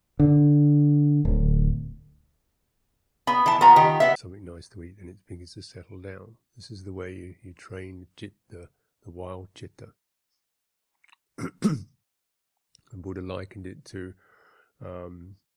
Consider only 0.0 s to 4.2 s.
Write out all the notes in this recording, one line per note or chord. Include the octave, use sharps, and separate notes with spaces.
D3
D1
B3 B5
E3 A5
B3 F4 A#5
D#3 G4
B3 E5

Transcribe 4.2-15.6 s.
something nice to eat, and it begins to settle down. This is the way you, you train the, the wild chitta. and Buddha likened it to um,